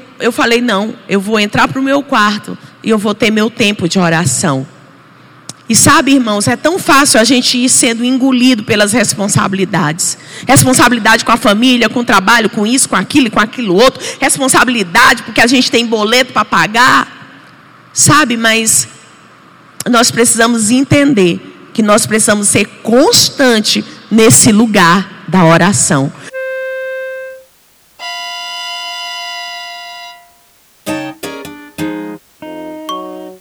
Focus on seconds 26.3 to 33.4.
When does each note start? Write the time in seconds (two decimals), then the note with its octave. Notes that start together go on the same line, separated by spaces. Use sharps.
26.33 C5
28.00 F5 B5
30.86 C#3 D#4 C#5 D#5 G5 A5
31.23 C#4 G#4 A#4 D5 D#5
31.45 D4
31.78 F3 G#3 D#4
32.42 F2 D#4
32.89 F#3 C#6